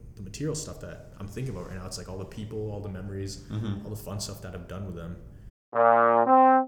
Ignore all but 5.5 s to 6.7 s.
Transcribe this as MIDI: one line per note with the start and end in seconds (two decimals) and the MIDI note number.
5.74 6.20 46
6.27 6.58 60